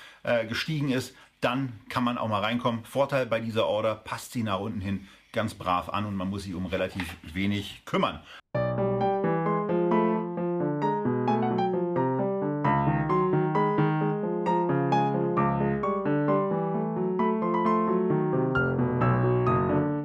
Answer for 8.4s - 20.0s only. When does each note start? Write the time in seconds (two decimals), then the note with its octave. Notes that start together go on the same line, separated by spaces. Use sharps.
8.55 B1 D5
8.78 G3
9.01 G3 G5
9.24 E3
9.46 G#3 C6
9.69 F3
9.91 A3 B5
10.14 F3
10.37 F3
10.60 D3
10.82 G#3 A#5
11.05 B2
11.28 A3 G#5
11.42 F#5
11.51 F#3
11.58 G5
11.73 F3
11.96 C3 A#5
12.19 G3
12.42 D3
12.64 C#2 B5
12.87 D#3
13.09 F#3 C6
13.33 D#3
13.55 G#3 B5
13.78 D#3
14.01 G#3
14.23 F3
14.46 F3 A#5
14.69 C#3
14.92 G#3 G#5
15.14 F3
15.37 C#2 D6
15.60 G#3
15.83 G3 C#6
16.05 D3
16.28 G3 C6
16.51 E3
16.74 A3
16.96 F#3
17.19 A3 B5
17.42 F3 C6
17.54 B5
17.65 A3 C6
17.88 F#3
18.10 D#3
18.33 C3
18.55 F1 F6
18.78 B2
19.01 B1 E6
19.23 F#3
19.47 F#1 D#6
19.69 D3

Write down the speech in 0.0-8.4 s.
äh, gestiegen ist, dann kann man auch mal reinkommen. Vorteil bei dieser Order, passt sie nach unten hin ganz brav an und man muss sich um relativ wenig kümmern.